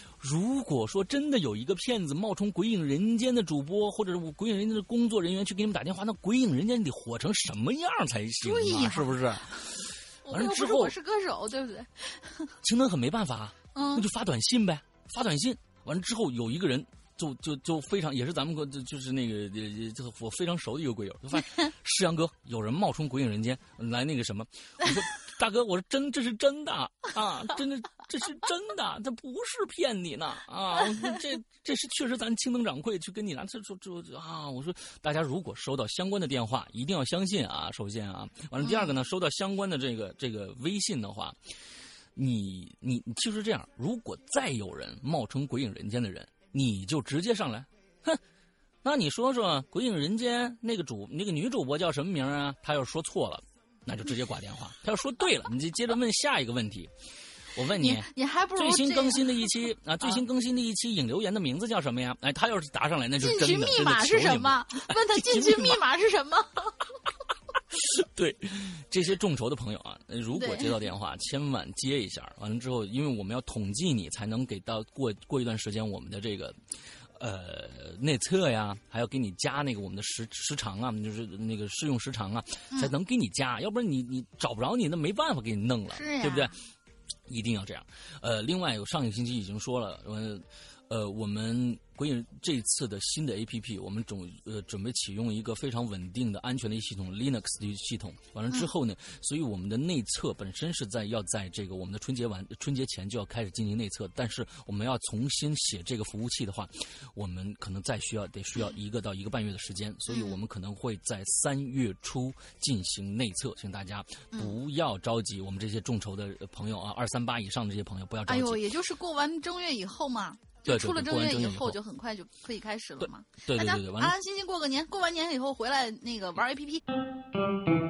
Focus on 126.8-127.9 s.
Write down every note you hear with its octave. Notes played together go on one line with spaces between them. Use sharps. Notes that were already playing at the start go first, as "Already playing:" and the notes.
C4
G3
E3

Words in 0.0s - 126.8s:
如果说真的有一个骗子冒充鬼影人间的主播，或者是鬼影人间的工作人员去给你们打电话，那鬼影人间得火成什么样才行啊？是不是？完了之后是我是歌手，对不对？青灯很没办法，那嗯就发短信呗，发短信。完了之后，有一个人就就就非常也是咱们国就就是那个呃这个我非常熟的一个鬼友，就发现 世阳哥有人冒充鬼影人间来那个什么，我说大哥，我是真这是真的啊，真的这是真的，这不是骗你呢啊，这这是确实咱青灯掌柜去跟你拿这这这啊，我说大家如果收到相关的电话，一定要相信啊，首先啊，完了第二个呢，收到相关的这个这个微信的话。你你其实这样，如果再有人冒充鬼影人间的人，你就直接上来，哼，那你说说鬼影人间那个主那个女主播叫什么名啊？她要是说错了，那就直接挂电话；他要说对了，你就接着问下一个问题。我问你你还不如最新更新的一期 啊，最新更新的一期引留言的名字叫什么呀？哎，他要是答上来，那就进真的群 密码是什么？问他进群密码是什么？对，这些众筹的朋友啊，呃如果接到电话，千万接一下。完了之后，因为我们要统计你，才能给到过过一段时间我们的这个。呃，内测呀，还要给你加那个我们的时时长啊，就是那个试用时长啊，嗯才能给你加，要不然你你找不着你，那没办法给你弄了，对不对？一定要这样。呃，另外，有上个星期已经说了，呃，呃，我们鬼影这次的新的 APP，我们准呃准备启用一个非常稳定的、安全的一系统 Linux 的系统。完了之后呢，所以我们的内测本身是在要在这个我们的春节完春节前就要开始进行内测，但是我们要重新写这个服务器的话，我们可能再需要得需要一个到一个半月的时间，所以我们可能会在三月初进行内测，请大家不要着急，我们这些众筹的朋友啊，二三八以上的这些朋友不要着急。哎呦，也就是过完正月以后嘛，就出了正月以后就很快就可以开始了嘛。大家对对对对，安安心心过个年，过完年以后回来那个玩 APP。